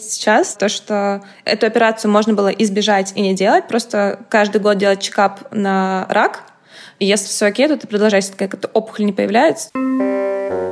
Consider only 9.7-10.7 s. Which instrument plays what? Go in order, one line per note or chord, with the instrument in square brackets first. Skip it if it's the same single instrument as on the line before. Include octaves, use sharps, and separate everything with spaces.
[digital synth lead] C4
[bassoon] G3
F#2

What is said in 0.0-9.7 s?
сейчас, то, что эту операцию можно было избежать и не делать, просто каждый год делать чекап на рак, и если все окей, то ты продолжаешь, если какая-то опухоль не появляется,